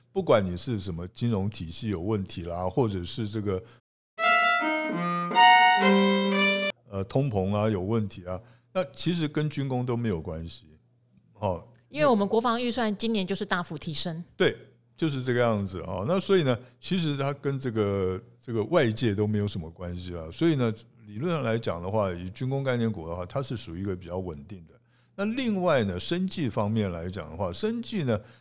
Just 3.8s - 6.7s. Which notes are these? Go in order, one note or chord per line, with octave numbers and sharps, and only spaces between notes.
E5 F5
D#4
F3
F#5 A#5
G3 C5
D5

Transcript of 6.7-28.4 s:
呃通膨啊有问题啊，那其实跟军工都没有关系，哦，因为我们国防预算今年就是大幅提升，对，就是这个样子啊。那所以呢，其实它跟这个这个外界都没有什么关系了。所以呢，理论上来讲的话，以军工概念股的话，它是属于一个比较稳定的。那另外呢，生计方面来讲的话，生计呢，